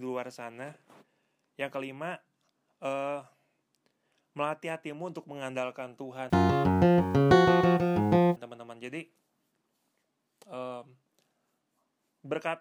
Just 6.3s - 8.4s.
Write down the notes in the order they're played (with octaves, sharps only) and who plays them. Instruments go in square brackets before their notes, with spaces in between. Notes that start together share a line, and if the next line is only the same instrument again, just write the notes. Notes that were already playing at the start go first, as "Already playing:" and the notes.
[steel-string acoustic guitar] F#2 F4
C#3
F#2
F3
F#2
C#3
F3 F#4
F3
F3
F3
G#2
F3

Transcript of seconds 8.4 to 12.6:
teman-teman. Jadi, uh, berkat